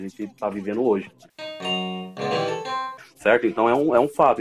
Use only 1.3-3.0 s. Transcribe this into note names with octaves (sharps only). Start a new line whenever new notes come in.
D#4
F#2 D#5 A#5
C#2 A#2 B3
D#3 E3 G3 E4
A4
C4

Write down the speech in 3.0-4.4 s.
certo? Então é um, é um fato.